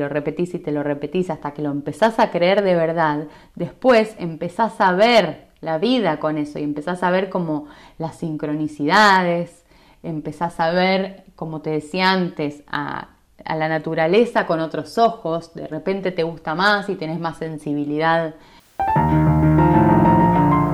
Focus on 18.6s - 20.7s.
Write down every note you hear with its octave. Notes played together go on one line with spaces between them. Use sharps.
G5
A5
D#2 A#5
D#3
D#2
D#3
F3 A#5
A2 A5
A#1 A#5
A#1 A#5
F3 A#5
D3 A#5
C6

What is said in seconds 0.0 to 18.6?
lo repetís y te lo repetís hasta que lo empezás a creer de verdad, después empezás a ver la vida con eso y empezás a ver como las sincronicidades, empezás a ver, como te decía antes, a la naturaleza con otros ojos, de repente te gusta más y tenés más sensibilidad